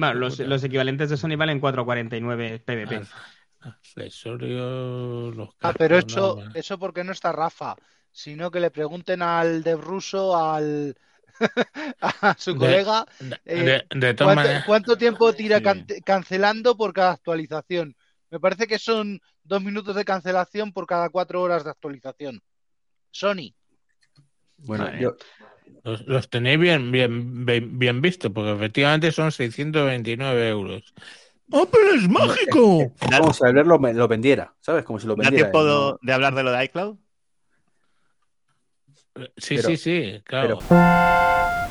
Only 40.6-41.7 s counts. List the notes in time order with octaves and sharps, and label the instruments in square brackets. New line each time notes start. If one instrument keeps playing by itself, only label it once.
[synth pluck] F3 [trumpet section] C5 F#5 A5 [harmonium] F5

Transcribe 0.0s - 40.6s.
los, equivalentes de Sony valen 4,49 PVP. ah, pero eso, eso porque no está Rafa, sino que le pregunten al de ruso, al a su colega, eh, ¿cuánto, tiempo tira cancelando por cada actualización? Me parece que son dos minutos de cancelación por cada cuatro horas de actualización. Sony. Bueno, yo, los, tenéis bien, bien, bien, visto, porque efectivamente son 629 euros. ¡Oh, pero es mágico! Vamos a verlo, lo vendiera, ¿sabes? Como si lo vendiera. ¿Da tiempo de hablar de lo de iCloud? Sí, sí, sí, claro.